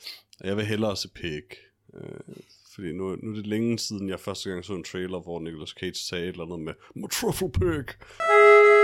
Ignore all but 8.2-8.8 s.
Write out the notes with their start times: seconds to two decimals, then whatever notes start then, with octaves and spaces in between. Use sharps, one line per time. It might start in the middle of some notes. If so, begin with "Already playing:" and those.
Already playing: E5
8.29 G#4
8.63 E5